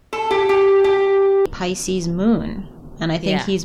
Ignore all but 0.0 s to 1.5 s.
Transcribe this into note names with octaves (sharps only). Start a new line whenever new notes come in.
A4
G4
G4
G4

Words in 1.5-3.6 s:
Pisces moon. And I think Yeah. he's